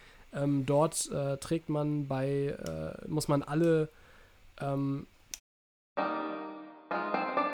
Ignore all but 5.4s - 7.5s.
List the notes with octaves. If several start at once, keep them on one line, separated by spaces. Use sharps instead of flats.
D#3 G3 A#3 D4 D#4
G#3 D#4 F4
C4 C5
D4 D5